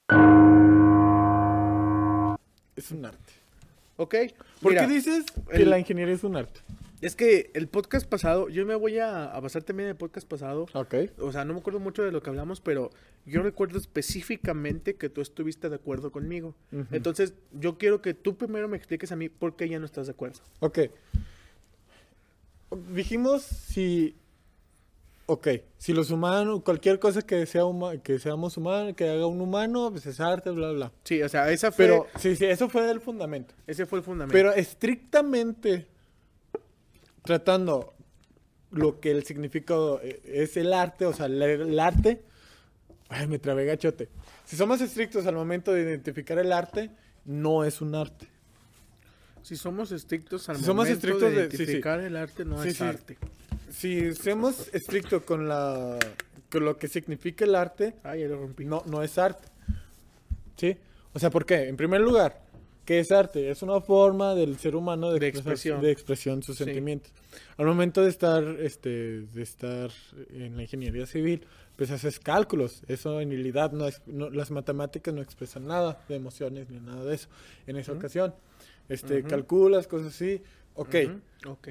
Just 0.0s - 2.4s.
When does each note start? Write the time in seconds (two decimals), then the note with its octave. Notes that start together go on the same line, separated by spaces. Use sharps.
0.10 D#2 G#2 F#6